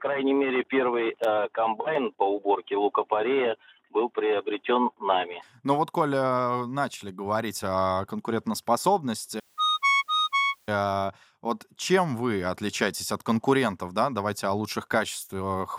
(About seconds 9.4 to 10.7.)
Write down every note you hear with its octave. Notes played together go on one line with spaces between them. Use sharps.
D#6
C#6
D#6
C#6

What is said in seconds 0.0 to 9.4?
крайней мере, первый э, комбайн по уборке лука-порея был приобретен нами. Ну вот, Коля, начали говорить о конкурентоспособности.